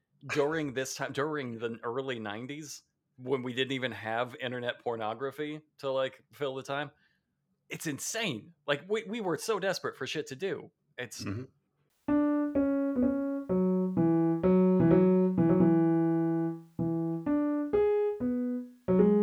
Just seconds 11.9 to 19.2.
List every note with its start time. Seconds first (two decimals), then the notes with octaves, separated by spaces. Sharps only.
12.08 D4
12.55 C#4
12.96 B3
13.03 C#4
13.49 F#3
13.97 E3
14.43 F#3
14.80 E3
14.91 F#3
15.38 E3
15.49 F#3
15.60 E3
16.79 E3
17.26 D4
17.73 G#4
18.20 B3
18.88 F#3
18.99 G#3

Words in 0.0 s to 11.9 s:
during this time during the early 90s when we didn't even have internet pornography to like fill the time it's insane like we, we were so desperate for shit to do it's Mhm.